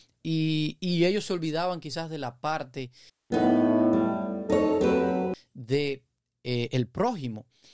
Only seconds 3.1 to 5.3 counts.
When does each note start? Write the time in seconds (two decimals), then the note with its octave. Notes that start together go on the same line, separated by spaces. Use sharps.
3.32 A2 B3 D#4
3.93 G3
4.50 D#4 A4 C#5
4.81 F#3 C4 G4 B4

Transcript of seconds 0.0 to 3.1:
y, ellos se olvidaban quizás de la parte